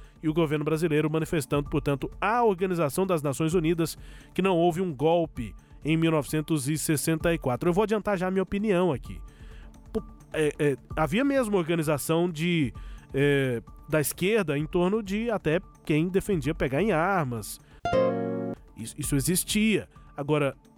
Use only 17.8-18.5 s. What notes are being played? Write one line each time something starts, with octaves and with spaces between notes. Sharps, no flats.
F5
A#2 F#3 A#3 C#4 C5 D#5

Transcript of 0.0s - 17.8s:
e o governo brasileiro manifestando, portanto, a Organização das Nações Unidas que não houve um golpe em 1964. Eu vou adiantar já a minha opinião aqui. É, é, havia mesmo organização de é, da esquerda em torno de até quem defendia pegar em armas.